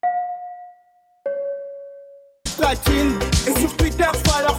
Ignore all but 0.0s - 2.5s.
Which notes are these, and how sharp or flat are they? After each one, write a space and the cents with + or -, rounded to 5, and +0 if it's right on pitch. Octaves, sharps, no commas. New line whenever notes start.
F5 +40
C#5 +15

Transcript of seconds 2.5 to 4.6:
platines. Et sur Twitter, j'vois leur